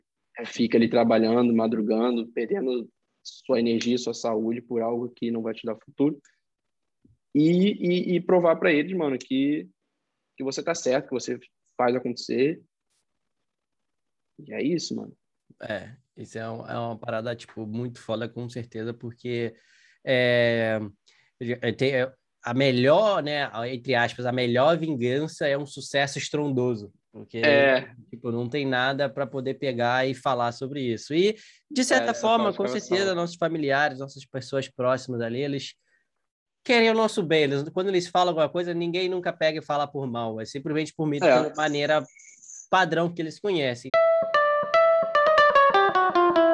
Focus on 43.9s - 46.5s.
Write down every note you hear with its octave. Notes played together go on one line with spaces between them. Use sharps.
E5
D5
E5
D5
D#5
D5
C#5
G4
F#4
F4
E4